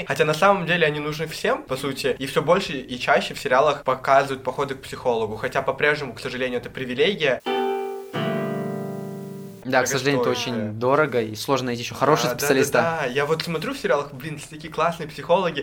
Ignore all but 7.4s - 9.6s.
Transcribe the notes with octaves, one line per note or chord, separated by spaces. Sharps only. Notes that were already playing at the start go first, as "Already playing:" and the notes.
B3 G4 A4
A#2 D3 F3 G3 A3 A#3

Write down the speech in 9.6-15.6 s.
Да, к сожалению, это очень дорого и сложно найти еще хорошего Да, да, специалиста. Да, да, я вот смотрю в сериалах, блин, такие классные психологи.